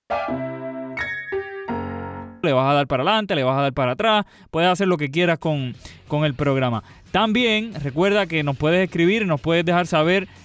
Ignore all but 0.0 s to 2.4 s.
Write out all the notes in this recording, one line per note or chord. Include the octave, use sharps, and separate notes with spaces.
D5 E5 F5 G5 G#5 D6
C3 E4
G#6 A#6 C#7
G4
F#1 A#3 A#5